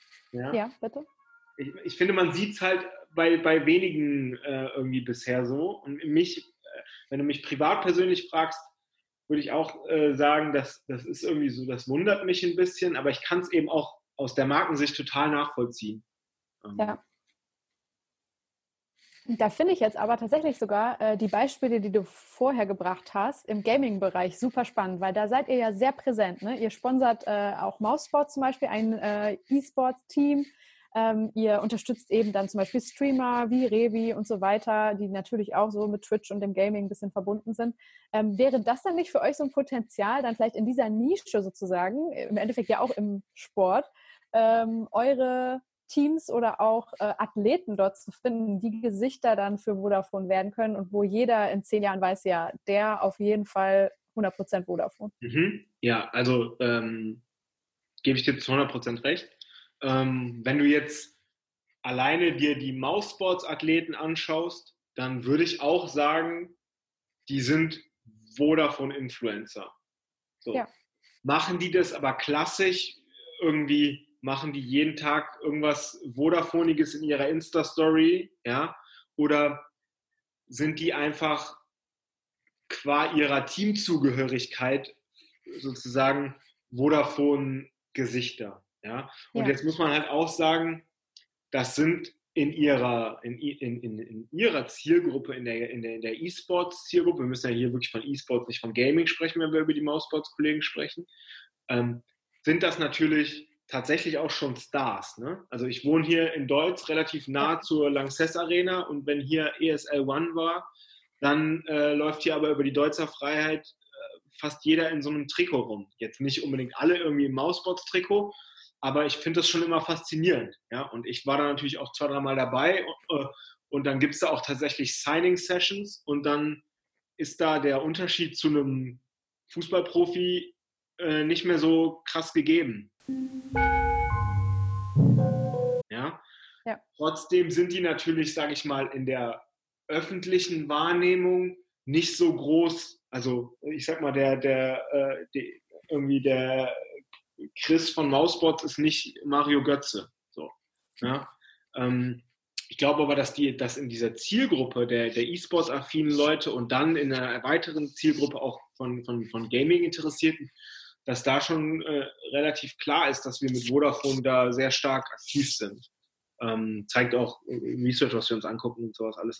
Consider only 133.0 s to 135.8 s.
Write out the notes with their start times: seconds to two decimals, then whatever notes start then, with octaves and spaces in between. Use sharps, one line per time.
133.09 C4
133.53 A1 D2 A#4 G#5 F#6 C#7
134.10 C2 G2 C6
134.96 B2 D3 D#3 F#3 A3 C#4
135.18 C5 F#5
135.54 B4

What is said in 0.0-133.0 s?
Ja, ja bitte. Ich, ich, finde, man sieht es halt bei, bei wenigen äh, irgendwie bisher so. Und mich, äh, wenn du mich privat persönlich fragst, würde ich auch äh, sagen, dass das ist irgendwie so, das wundert mich ein bisschen, aber ich kann es eben auch aus der Markensicht total nachvollziehen. Ähm. Ja. Da finde ich jetzt aber tatsächlich sogar äh, die Beispiele, die du vorher gebracht hast, im Gaming-Bereich super spannend, weil da seid ihr ja sehr präsent. Ne? Ihr sponsert äh, auch Mousesport zum Beispiel, ein äh, E-Sports-Team. Ähm, ihr unterstützt eben dann zum Beispiel Streamer wie Revi und so weiter, die natürlich auch so mit Twitch und dem Gaming ein bisschen verbunden sind. Ähm, wäre das dann nicht für euch so ein Potenzial, dann vielleicht in dieser Nische sozusagen, im Endeffekt ja auch im Sport, ähm, eure Teams oder auch äh, Athleten dort zu finden, die Gesichter dann für Vodafone werden können und wo jeder in zehn Jahren weiß, ja, der auf jeden Fall 100% Vodafone. Mhm. Ja, also ähm, gebe ich dir zu 100% recht. Ähm, wenn du jetzt alleine dir die Moussports-Athleten anschaust, dann würde ich auch sagen, die sind Vodafone-Influencer. So. Ja. Machen die das aber klassisch irgendwie, machen die jeden Tag irgendwas Vodafoniges in ihrer Insta-Story, ja? Oder sind die einfach qua ihrer Teamzugehörigkeit sozusagen Vodafone-Gesichter? Ja? Und ja. jetzt muss man halt auch sagen, das sind in ihrer, in, in, in, in ihrer Zielgruppe, in der, in der, in der E-Sports-Zielgruppe, wir müssen ja hier wirklich von E-Sports, nicht von Gaming sprechen, wenn wir über die Mousebots-Kollegen sprechen, ähm, sind das natürlich tatsächlich auch schon Stars. Ne? Also ich wohne hier in Deutsch relativ nah zur Lanxess Arena und wenn hier ESL One war, dann äh, läuft hier aber über die Deutzer Freiheit äh, fast jeder in so einem Trikot rum. Jetzt nicht unbedingt alle irgendwie im Mousebots-Trikot, aber ich finde das schon immer faszinierend. Ja? Und ich war da natürlich auch zwei, dreimal dabei und, äh, und dann gibt es da auch tatsächlich Signing-Sessions und dann ist da der Unterschied zu einem Fußballprofi äh, nicht mehr so krass gegeben.